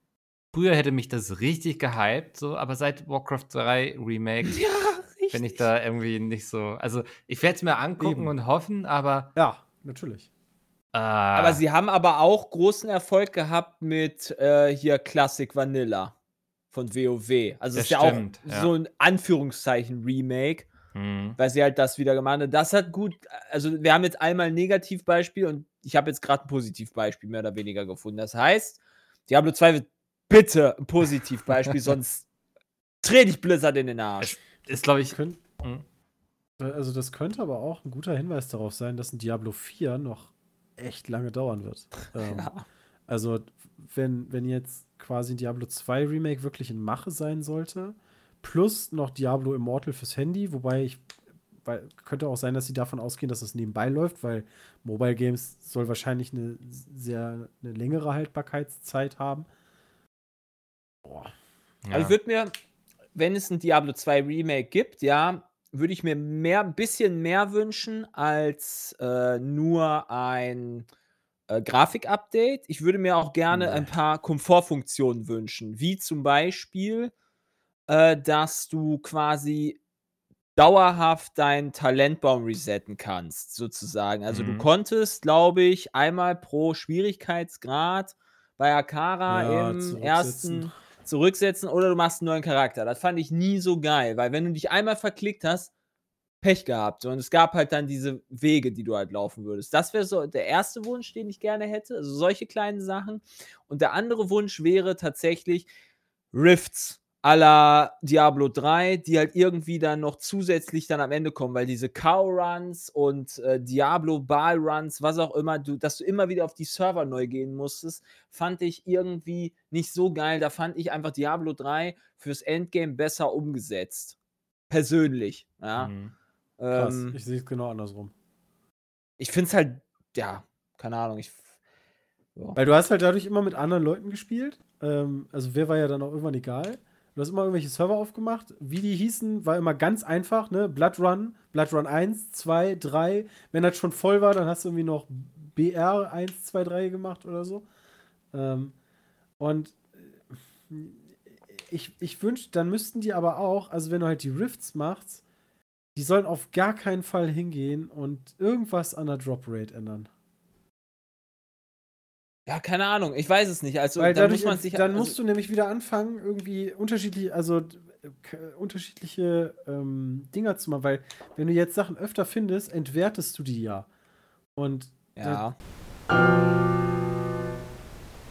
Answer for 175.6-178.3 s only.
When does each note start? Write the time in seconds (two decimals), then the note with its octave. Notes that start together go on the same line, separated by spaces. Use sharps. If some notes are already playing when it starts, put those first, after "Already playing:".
176.09 B2 F3 G5 D6 F6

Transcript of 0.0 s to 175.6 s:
früher hätte mich das richtig gehypt, so, aber seit Warcraft 3 Remake Ja, bin ich da irgendwie nicht so. Also, ich werde es mir angucken Eben. und hoffen, aber. Ja, natürlich. Äh, Aber sie haben aber auch großen Erfolg gehabt mit äh, hier Classic Vanilla von WoW. Also Das ist ja stimmt, auch ja. so ein Anführungszeichen Remake, hm. weil sie halt das wieder gemacht haben. Das hat gut, also wir haben jetzt einmal ein Negativbeispiel und ich habe jetzt gerade ein Positivbeispiel mehr oder weniger gefunden. Das heißt, Diablo 2 wird bitte ein Positivbeispiel, sonst trete ich Blizzard in den Arsch. Ist, glaube ich. Könnt, hm. also das könnte aber auch ein guter Hinweis darauf sein, dass ein Diablo 4 noch echt lange dauern wird. Ähm, Ja. Also, wenn, wenn jetzt quasi ein Diablo 2 Remake wirklich in Mache sein sollte, plus noch Diablo Immortal fürs Handy, wobei ich weil, könnte auch sein, dass sie davon ausgehen, dass es nebenbei läuft, weil Mobile Games soll wahrscheinlich eine sehr eine längere Haltbarkeitszeit haben. Boah. Ja. Also ich würde mir, wenn es ein Diablo 2 Remake gibt, ja, würde ich mir mehr, ein bisschen mehr wünschen als äh, nur ein äh, Grafik-Update. Ich würde mir auch gerne ein paar Komfortfunktionen wünschen, wie zum Beispiel, äh, dass du quasi dauerhaft deinen Talentbaum resetten kannst, sozusagen. Also du Mhm. konntest, glaube ich, einmal pro Schwierigkeitsgrad bei Akara Ja, im ersten zurücksetzen oder du machst einen neuen Charakter. Das fand ich nie so geil, weil wenn du dich einmal verklickt hast, Pech gehabt. Und es gab halt dann diese Wege, die du halt laufen würdest. Das wäre so der erste Wunsch, den ich gerne hätte. Also solche kleinen Sachen. Und der andere Wunsch wäre tatsächlich Rifts la Diablo 3, die halt irgendwie dann noch zusätzlich dann am Ende kommen, weil diese Cow-Runs und äh, Diablo-Ball-Runs, was auch immer, du, dass du immer wieder auf die Server neu gehen musstest, fand ich irgendwie nicht so geil. Da fand ich einfach Diablo 3 fürs Endgame besser umgesetzt. Persönlich. Ja. Hm. Krass, Ähm, ich sehe es genau andersrum. ich finde es halt, ja, keine Ahnung, ich. Ja. Weil du hast halt dadurch immer mit anderen Leuten gespielt. Ähm, also wer war ja dann auch irgendwann egal. Du hast immer irgendwelche Server aufgemacht. Wie die hießen, war immer ganz einfach, ne? Blood Run, Blood Run 1, 2, 3. Wenn das schon voll war, dann hast du irgendwie noch BR 1, 2, 3 gemacht oder so. Ähm, und äh, ich, ich wünschte, dann müssten die aber auch, also wenn du halt die Rifts machst, die sollen auf gar keinen Fall hingehen und irgendwas an der Drop Rate ändern. Ja, keine Ahnung, ich weiß es nicht. Also, Weil da dadurch, muss man sich. dann also, musst du nämlich wieder anfangen, irgendwie unterschiedliche, also äh, unterschiedliche ähm, Dinger zu machen, weil wenn du jetzt Sachen öfter findest, entwertest du die ja. Und Ja.